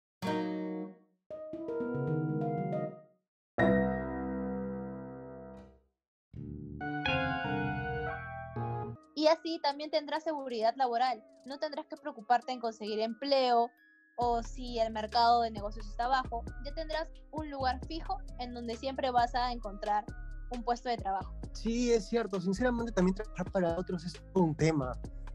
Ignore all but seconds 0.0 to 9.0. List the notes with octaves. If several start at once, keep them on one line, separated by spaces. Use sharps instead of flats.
F#3 A#3 D#4
D#5
E4
A#4
B3
C#3
D#3
G#3
F5
F#3
D#5
C2 B4 E5 A#6
D#1 D2
D3 F#5
F1 D#2 C#3 C4 C5 F5 G#5
E1 C2 D3 A#4
E5 G5 C#6
A#2 G#4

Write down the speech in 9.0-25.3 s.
Y así también tendrás seguridad laboral, no tendrás que preocuparte en conseguir empleo o si el mercado de negocios está bajo, ya tendrás un lugar fijo en donde siempre vas a encontrar un puesto de trabajo. Sí, es cierto, sinceramente también trabajar para otros es un tema